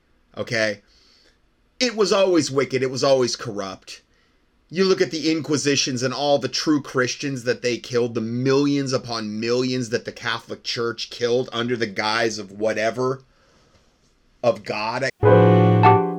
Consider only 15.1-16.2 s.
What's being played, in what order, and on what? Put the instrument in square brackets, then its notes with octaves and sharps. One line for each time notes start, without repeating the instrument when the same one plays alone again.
[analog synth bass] A2 [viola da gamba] F3 D4 F#4 [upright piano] G#4 B4 C5
[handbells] G4 F#5 A5